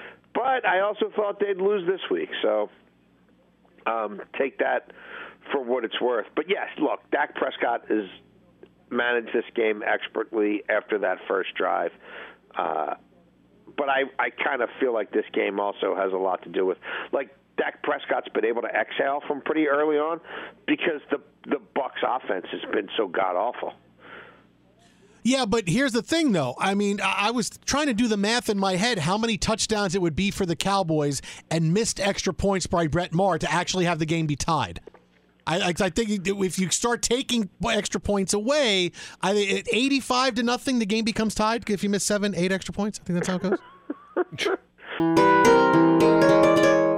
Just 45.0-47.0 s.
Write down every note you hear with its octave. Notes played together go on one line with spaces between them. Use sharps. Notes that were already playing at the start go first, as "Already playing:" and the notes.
Already playing: E3
G3 B4
C4 A#4
E3
G#3 A#4
C#5
G#3
D5
G#3 D5
C#5